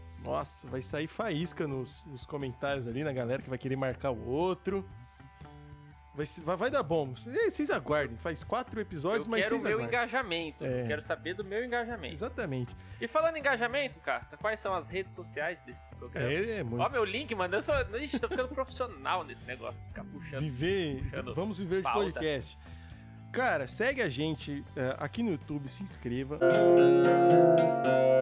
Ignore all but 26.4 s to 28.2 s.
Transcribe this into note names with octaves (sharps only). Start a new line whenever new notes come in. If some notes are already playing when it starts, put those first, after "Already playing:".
Already playing: C3 A#3 F4
F3 G#3
C#3
F3 A#3
E3
A#3
C3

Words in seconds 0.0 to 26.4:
Nossa, vai sair faísca nos, nos comentários ali na galera que vai querer marcar o outro. Vai, vai, vai dar bom. Vocês aguardem. Faz quatro episódios, Eu mas quero o meu aguardem. engajamento. É. Quero saber do meu engajamento. Exatamente. E falando em engajamento, Casta, quais são as redes sociais desse programa? É, é muito. Ó, meu link, mano. Eu sou. Ixi, tô ficando profissional nesse negócio. de Ficar puxando. Viver. puxando Vamos viver de pauta. podcast. Cara, segue a gente eh, aqui no YouTube, se inscreva.